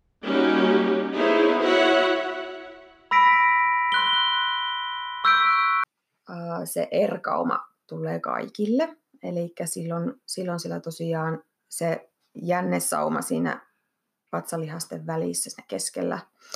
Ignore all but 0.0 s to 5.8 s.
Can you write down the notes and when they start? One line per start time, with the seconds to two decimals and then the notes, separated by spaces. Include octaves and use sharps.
0.23 G3 A#3 C#4 D#4 F#4 G4
1.15 B3 D#4 E4 G#4 C5 C#5
1.60 E4 F#4 C#5 E5 F#5
3.11 B5 E6 A#6 B6 D7
3.92 C6 F#6 G7
5.24 C#6 E6 F#6 G6 B6 D7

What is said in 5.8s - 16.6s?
ää, se erkauma tulee kaikille. Eli silloin, silloin sillä tosiaan se jännesauma siinä vatsalihasten välissä siinä keskellä,